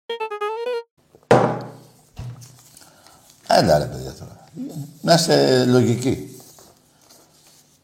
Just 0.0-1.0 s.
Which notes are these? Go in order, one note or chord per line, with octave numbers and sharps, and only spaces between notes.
A#4
A4
G#4
G#4
A4
A#4
B4
A#4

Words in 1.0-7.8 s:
Έλα ρε παιδιά τώρα. Να είστε λογικοί.